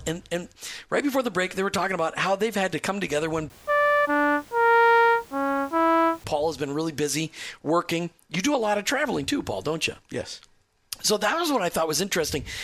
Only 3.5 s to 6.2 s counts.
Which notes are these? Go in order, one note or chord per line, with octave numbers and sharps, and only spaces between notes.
D5
D4
A#4
C#4
E4